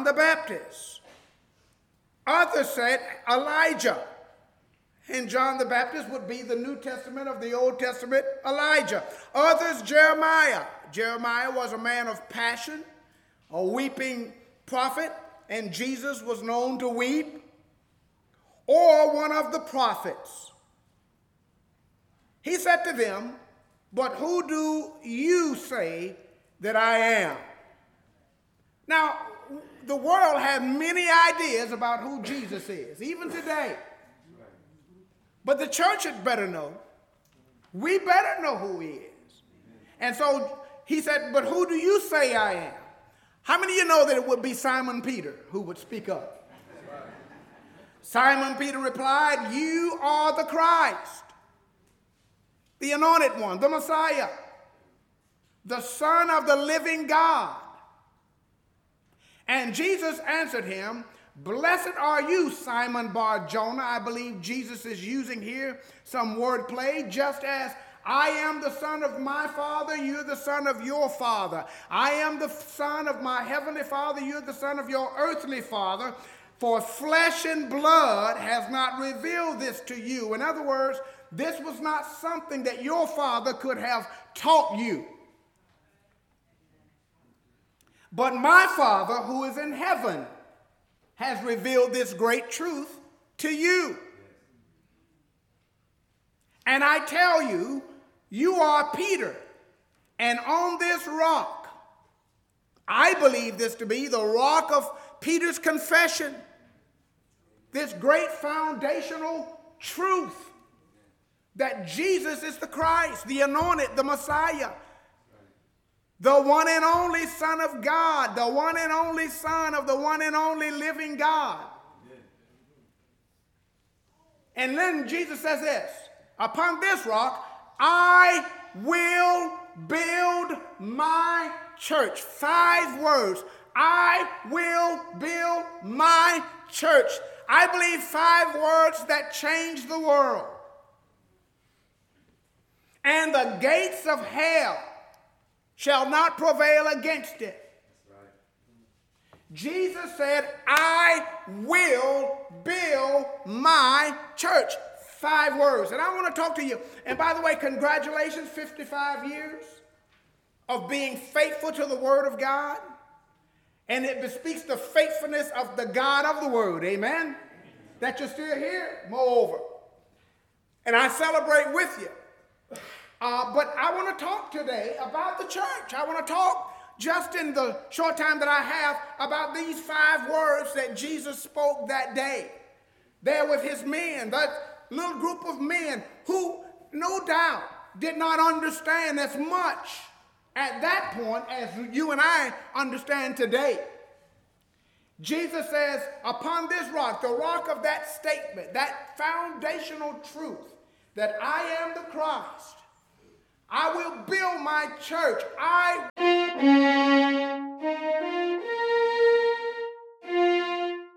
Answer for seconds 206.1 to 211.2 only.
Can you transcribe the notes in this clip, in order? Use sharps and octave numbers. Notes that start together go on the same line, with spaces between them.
F4
C#4
D#4
F4
A#4
F4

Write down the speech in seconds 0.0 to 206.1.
the Baptist. Others said Elijah. And John the Baptist would be the New Testament of the Old Testament Elijah. Others, Jeremiah. Jeremiah was a man of passion, a weeping prophet, and Jesus was known to weep. Or one of the prophets. He said to them, But who do you say that I am? Now, the world has many ideas about who Jesus is, even today. But the church had better know. We better know who he is. And so he said, But who do you say I am? How many of you know that it would be Simon Peter who would speak up? Simon Peter replied, You are the Christ, the anointed one, the Messiah, the Son of the living God. And Jesus answered him, Blessed are you, Simon Bar Jonah. I believe Jesus is using here some wordplay, just as I am the son of my father, you're the son of your father. I am the son of my heavenly father, you're the son of your earthly father. For flesh and blood has not revealed this to you. In other words, this was not something that your father could have taught you. But my Father who is in heaven has revealed this great truth to you. And I tell you, you are Peter, and on this rock, I believe this to be the rock of Peter's confession, this great foundational truth that Jesus is the Christ, the anointed, the Messiah, the one and only Son of God, the one and only Son of the one and only living God. And then Jesus says this Upon this rock, I will build my church. Five words. I will build my church. I believe five words that change the world. And the gates of hell shall not prevail against it. Jesus said, I will build my church. Five words. And I want to talk to you. And by the way, congratulations, 55 years of being faithful to the Word of God. And it bespeaks the faithfulness of the God of the Word. Amen? That you're still here, moreover. And I celebrate with you. Uh, but I want to talk today about the church. I want to talk just in the short time that I have about these five words that Jesus spoke that day. There with his men, that little group of men who, no doubt, did not understand as much at that point as you and I understand today. Jesus says, upon this rock, the rock of that statement, that foundational truth, that I am the Christ, I will build my church. I